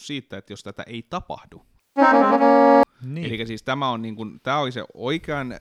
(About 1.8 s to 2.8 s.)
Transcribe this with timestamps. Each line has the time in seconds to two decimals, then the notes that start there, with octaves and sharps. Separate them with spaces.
1.97 C#4
2.01 C4 D#4
2.11 A#3 C#4
2.20 G#3 C4
2.29 A#3 C#4
2.39 A#3 C#4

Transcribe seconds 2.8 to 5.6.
Niin. Eli siis tämä on, niin kuin, tämä oli se oikean